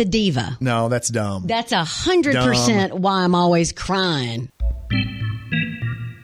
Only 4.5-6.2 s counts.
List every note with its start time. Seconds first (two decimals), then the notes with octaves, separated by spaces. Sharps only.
4.60 A1
4.90 A2 G3 C4
5.21 A2
5.52 E3 A#3
5.82 A#2